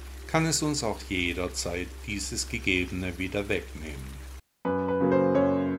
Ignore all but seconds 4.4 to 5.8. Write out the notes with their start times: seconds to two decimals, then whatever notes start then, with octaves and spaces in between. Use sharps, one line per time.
4.65 F#2 B4
4.88 B4
5.00 C#3 F#3 A#3
5.12 C5
5.35 F#2 C#5